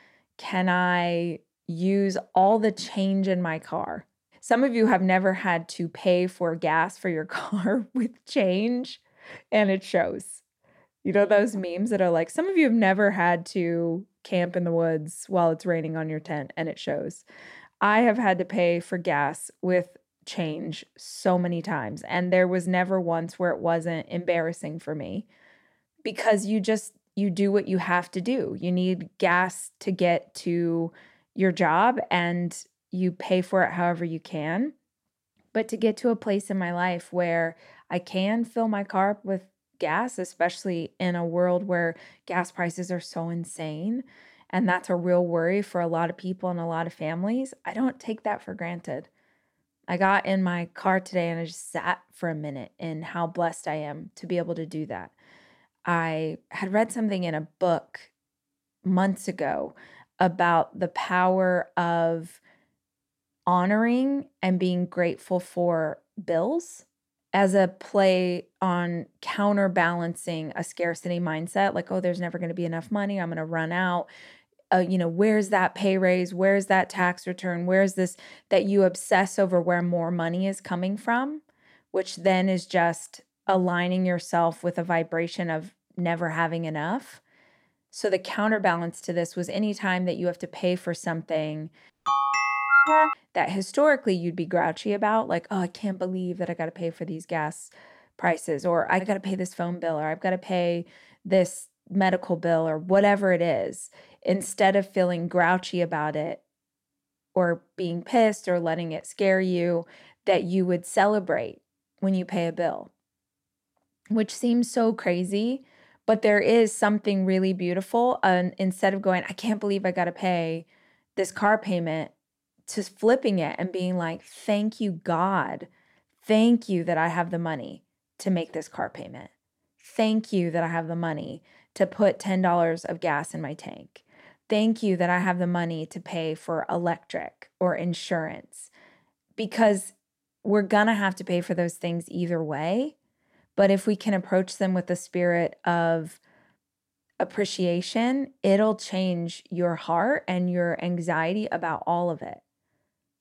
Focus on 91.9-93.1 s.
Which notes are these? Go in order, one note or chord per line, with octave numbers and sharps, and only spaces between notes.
G#5 C#6 D#6
B6 C7 E7
F6
D#4 E6 E7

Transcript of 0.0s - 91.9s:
Can I use all the change in my car? Some of you have never had to pay for gas for your car with change, and it shows. You know, those memes that are like, some of you have never had to camp in the woods while it's raining on your tent, and it shows. I have had to pay for gas with change so many times. And there was never once where it wasn't embarrassing for me because you just you do what you have to do. You need gas to get to your job and you pay for it however you can. But to get to a place in my life where I can fill my car up with gas, especially in a world where gas prices are so insane, and that's a real worry for a lot of people and a lot of families, I don't take that for granted. I got in my car today and I just sat for a minute in how blessed I am to be able to do that. I had read something in a book months ago about the power of honoring and being grateful for bills as a play on counterbalancing a scarcity mindset like oh there's never going to be enough money i'm going to run out uh, you know, where's that pay raise? Where's that tax return? Where's this that you obsess over where more money is coming from, which then is just aligning yourself with a vibration of never having enough. So the counterbalance to this was anytime that you have to pay for something